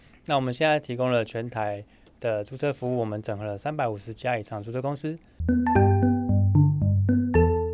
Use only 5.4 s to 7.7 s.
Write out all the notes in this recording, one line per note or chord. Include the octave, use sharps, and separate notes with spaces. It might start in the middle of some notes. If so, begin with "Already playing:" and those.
Already playing: E2
B3
A5
G2 G4 G5
B3
G2
D3
G2
B3
E2 A4 A5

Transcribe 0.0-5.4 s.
那我们现在提供了全台的租车服务，我们整合了三百五十家以上租车公司，